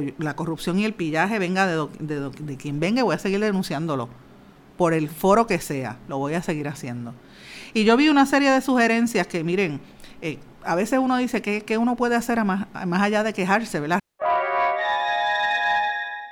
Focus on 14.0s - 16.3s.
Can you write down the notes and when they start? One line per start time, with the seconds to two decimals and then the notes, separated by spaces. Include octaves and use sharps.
14.22 F#4 G4 C#5 D#5 F5 B5
14.80 G#5 A6 A#6